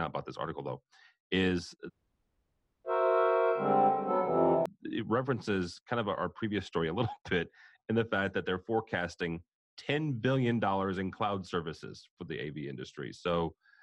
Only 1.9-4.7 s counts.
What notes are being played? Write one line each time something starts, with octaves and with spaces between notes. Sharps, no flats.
F#4 A#4 C5 E5
D3 G3 G#3 C4
F#3 B3 A4
F2 C3 E3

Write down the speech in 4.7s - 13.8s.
it references kind of our previous story a little bit in the fact that they're forecasting $10 billion in cloud services for the AV industry. So,